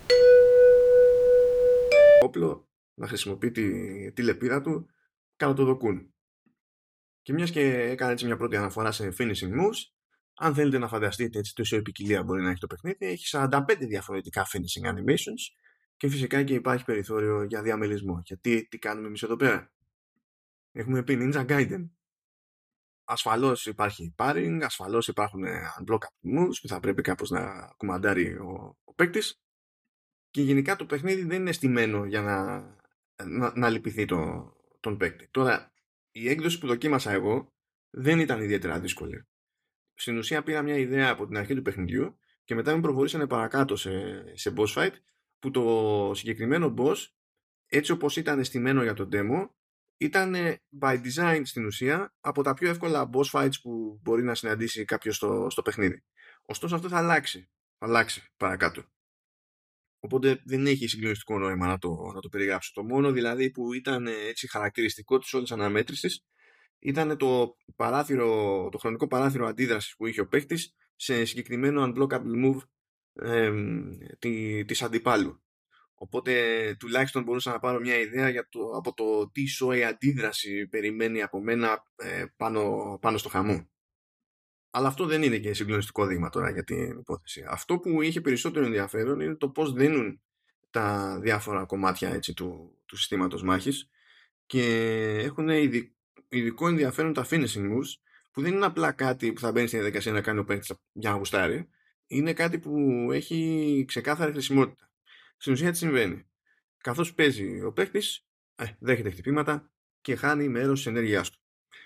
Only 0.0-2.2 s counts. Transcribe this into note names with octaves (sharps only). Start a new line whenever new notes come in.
B4
D5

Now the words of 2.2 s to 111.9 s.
όπλο, να χρησιμοποιεί τη, τη λεπίδα του κατά το δοκούν. Και μιας και έκανε έτσι μια πρώτη αναφορά σε finishing moves, αν θέλετε να φανταστείτε έτσι τόσο επικοινία μπορεί να έχει το παιχνίδι, έχει 45 διαφορετικά finishing animations και φυσικά και υπάρχει περιθώριο για διαμελισμό. Γιατί τι κάνουμε εμείς εδώ πέρα; Έχουμε πει Ninja Gaiden. Ασφαλώς υπάρχει parring, ασφαλώς υπάρχουν unblockable moves που θα πρέπει κάπως να κουμαντάρει ο, ο παίκτης. Και γενικά το παιχνίδι δεν είναι στημένο για να, να, να λυπηθεί το, τον παίκτη. Τώρα, η έκδοση που δοκίμασα εγώ δεν ήταν ιδιαίτερα δύσκολη. Στην ουσία πήρα μια ιδέα από την αρχή του παιχνιδιού και μετά με προχωρήσανε παρακάτω σε, σε boss fight που το συγκεκριμένο boss έτσι όπως ήταν στημένο για το demo ήταν by design στην ουσία από τα πιο εύκολα boss fights που μπορεί να συναντήσει κάποιος στο, στο παιχνίδι. Ωστόσο αυτό θα αλλάξει. Θα αλλάξει παρακάτω. Οπότε δεν έχει συγκλονιστικό νόημα να το, να το περιγράψω. Το μόνο δηλαδή που ήταν έτσι χαρακτηριστικό της όλης αναμέτρησης ήταν το, παράθυρο, το χρονικό παράθυρο αντίδρασης που είχε ο παίκτης σε συγκεκριμένο unblockable move ε, τη, της αντιπάλου. Οπότε τουλάχιστον μπορούσα να πάρω μια ιδέα για το, από το τι σοϊ αντίδραση περιμένει από μένα ε, πάνω, πάνω στο χαμό. Αλλά αυτό δεν είναι και συγκλονιστικό δείγμα τώρα για την υπόθεση. Αυτό που είχε περισσότερο ενδιαφέρον είναι το πώς δίνουν τα διάφορα κομμάτια έτσι, του, του συστήματος μάχης και έχουν ειδικό ενδιαφέρον τα finishing moves που δεν είναι απλά κάτι που θα μπαίνει στην διαδικασία να κάνει ο παίκτης για να γουστάρει είναι κάτι που έχει ξεκάθαρη χρησιμότητα. Στην ουσία τι συμβαίνει. Καθώς παίζει ο παίκτης ε, δέχεται χτυπήματα και χάνει μέρος της ενέργειάς του.